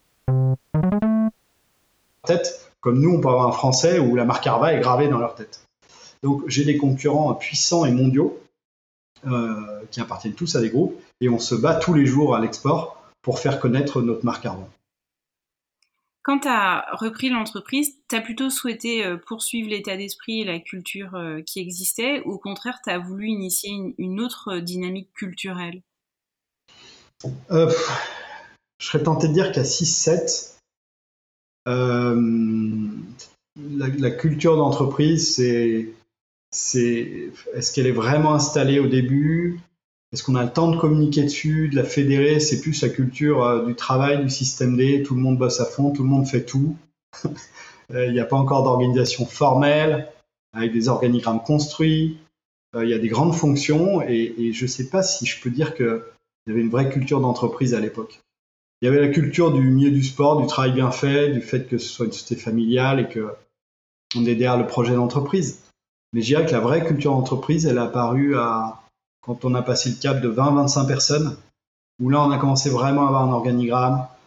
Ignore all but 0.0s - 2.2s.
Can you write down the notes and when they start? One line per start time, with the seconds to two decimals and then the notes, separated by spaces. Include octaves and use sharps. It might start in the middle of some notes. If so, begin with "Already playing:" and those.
0.28 C3
0.74 D#3
0.83 F#3
0.92 G#3
1.02 A3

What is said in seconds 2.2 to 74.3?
tête, comme nous, on peut avoir un français où la marque Arva est gravée dans leur tête. Donc, j'ai des concurrents puissants et mondiaux qui appartiennent tous à des groupes, et on se bat tous les jours à l'export pour faire connaître notre marque Arva. Quand tu as repris l'entreprise, tu as plutôt souhaité euh, poursuivre l'état d'esprit et la culture euh, qui existait ou au contraire, tu as voulu initier une, autre dynamique culturelle? Euh, Je serais tenté de dire qu'à 6-7, la, culture d'entreprise, c'est est-ce qu'elle est vraiment installée au début? Est-ce qu'on a le temps de communiquer dessus, de la fédérer? C'est plus la culture euh, du travail, du système D. Tout le monde bosse à fond, tout le monde fait tout. Euh, il n'y a pas encore d'organisation formelle, avec des organigrammes construits. Euh, il y a des grandes fonctions et, je ne sais pas si je peux dire qu'il y avait une vraie culture d'entreprise à l'époque. Il y avait la culture du milieu du sport, du travail bien fait, du fait que ce soit une société familiale et que on est derrière le projet d'entreprise. Mais je dirais que la vraie culture d'entreprise, elle a apparu à, quand on a passé le cap de 20-25 personnes, où là on a commencé vraiment à avoir un organigramme,